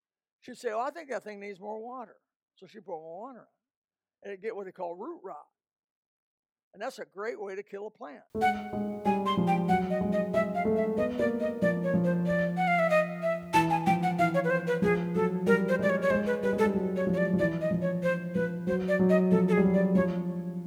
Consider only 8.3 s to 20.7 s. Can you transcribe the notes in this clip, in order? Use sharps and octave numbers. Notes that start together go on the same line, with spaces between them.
A3
G#3 F#5
G#3
G3 G#5
C6
F3
G5
F#3 F#5
D#5
G#3
D#5
G#3 E5
F5
A3
E5
B3 D#5
A#3 D5
D#5
F3 D5
C#5
F3
C5
D5
F#5
F5
E5
D#5
E5
E3 A5
G#5
F3 G5
F#5
E3 F5
C#5
B4
C5
B4
F3 G#4
F#3 A4
G3 A#4
C5
G#3 D5
C#5
C#5
G#3 C5
B4
G3 B4
G#3
A4
G3
F#3
C#5
F3
C#5
D5
F3
E3 D5
D#5
F3
C#5
C5
F3 B4
F#3 C5
D5
F#3
D#5
F3 A4
A4
G#4
G3
F#3
D5
F3 C#5